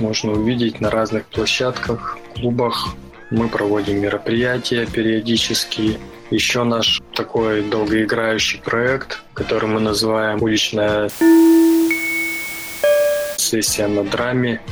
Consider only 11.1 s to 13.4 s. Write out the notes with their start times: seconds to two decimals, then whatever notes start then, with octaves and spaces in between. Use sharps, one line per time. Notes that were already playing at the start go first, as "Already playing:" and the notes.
11.21 E4
11.91 C#7
12.84 D5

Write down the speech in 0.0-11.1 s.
можно увидеть на разных площадках, клубах, мы проводим мероприятия периодически. Еще наш такой долгоиграющий проект, который мы называем «Уличная